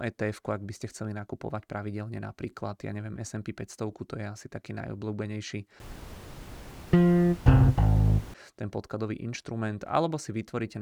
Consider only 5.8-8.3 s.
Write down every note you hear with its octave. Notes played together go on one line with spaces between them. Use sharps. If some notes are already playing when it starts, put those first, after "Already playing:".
F3
D#1 G#1 C3
G#1